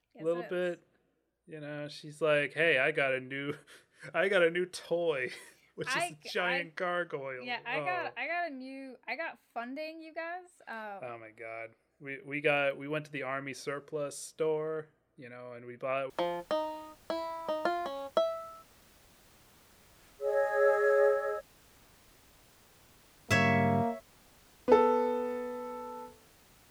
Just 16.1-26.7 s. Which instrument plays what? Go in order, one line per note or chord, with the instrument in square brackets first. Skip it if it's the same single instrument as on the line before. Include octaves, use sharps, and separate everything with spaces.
[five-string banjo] F3
D#4
E4
D#4
F4
C#4
E5
[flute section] G#4 C#5 D#5 E6
[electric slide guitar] G#2 D3 G3 [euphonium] A#3 [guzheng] C#5 E5
[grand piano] B3 A4